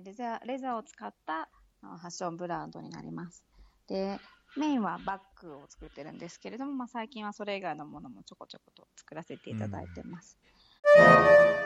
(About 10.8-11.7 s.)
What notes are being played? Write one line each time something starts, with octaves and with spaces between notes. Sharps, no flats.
D5
E2 C#3 F3 A3 D#5
D5